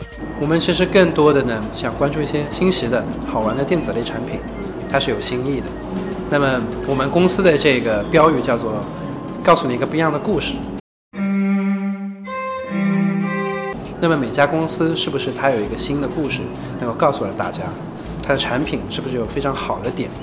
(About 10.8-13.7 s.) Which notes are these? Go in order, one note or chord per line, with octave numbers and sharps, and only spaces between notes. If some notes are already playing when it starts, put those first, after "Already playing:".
G3
C5
E3 G3
G4 C5